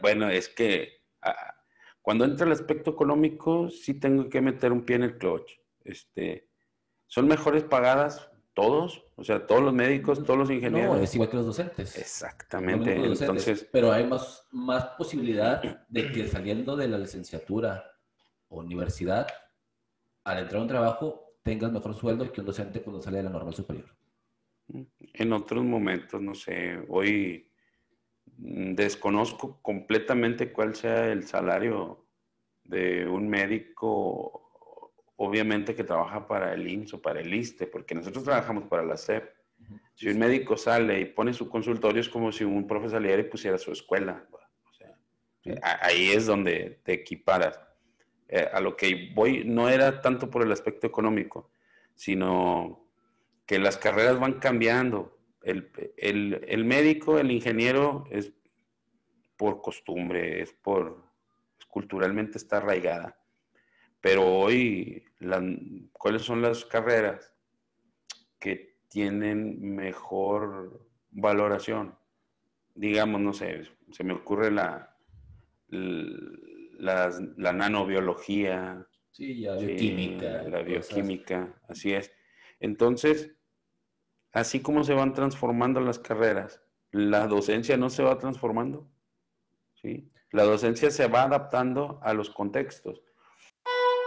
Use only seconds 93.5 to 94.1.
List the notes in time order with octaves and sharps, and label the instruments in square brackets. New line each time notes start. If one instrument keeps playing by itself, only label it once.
[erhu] B4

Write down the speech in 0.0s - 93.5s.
Bueno, es que ah, cuando entra el aspecto económico, sí tengo que meter un pie en el clutch. Este, ¿Son mejores pagadas todos? O sea, todos los médicos, todos los ingenieros. No, es igual que los docentes. Exactamente. Entonces, pero hay más, más posibilidad de que saliendo de la licenciatura o universidad, al entrar a un trabajo, tengas mejor sueldo que un docente cuando sale de la normal superior. En otros momentos, no sé, hoy desconozco completamente cuál sea el salario de un médico obviamente que trabaja para el IMSS o para el ISTE, porque nosotros trabajamos para la SEP, Si un médico sale y pone su consultorio es como si un profe saliera y pusiera su escuela. O sea, ahí es donde te equiparas. Eh, a lo que voy no era tanto por el aspecto económico, sino que las carreras van cambiando. El, el médico, el ingeniero es por costumbre, es por, culturalmente está arraigada. Pero hoy, ¿cuáles son las carreras que tienen mejor valoración? Digamos, no sé, se me ocurre la, la, la nanobiología. Sí, la bioquímica. la bioquímica, así es. Entonces, así como se van transformando las carreras, la docencia no se va transformando. ¿sí? La docencia se va adaptando a los contextos,